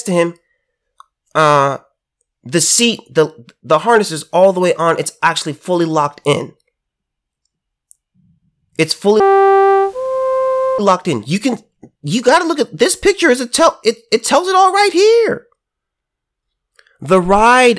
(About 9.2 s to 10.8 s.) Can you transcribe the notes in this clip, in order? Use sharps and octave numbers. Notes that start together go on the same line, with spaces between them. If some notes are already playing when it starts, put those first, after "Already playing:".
Already playing: G4
C5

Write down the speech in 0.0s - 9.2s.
to him, uh, the seat, the, the harness is all the way on. It's actually fully locked in. It's fully